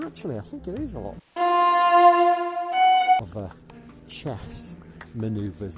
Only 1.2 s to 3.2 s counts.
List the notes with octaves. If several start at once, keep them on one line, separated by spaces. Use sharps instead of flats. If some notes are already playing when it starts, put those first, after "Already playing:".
F4
F#5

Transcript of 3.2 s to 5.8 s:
of uh, chess manoeuvres